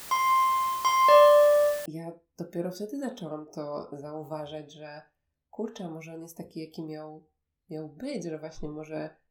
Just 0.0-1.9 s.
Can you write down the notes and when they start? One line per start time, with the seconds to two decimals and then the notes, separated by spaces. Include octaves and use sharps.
0.11 C6
0.85 C6
1.08 D5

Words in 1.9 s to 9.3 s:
Ja dopiero wtedy zaczęłam to zauważać, że kurczę, może on jest taki, jaki miał, miał być, że właśnie może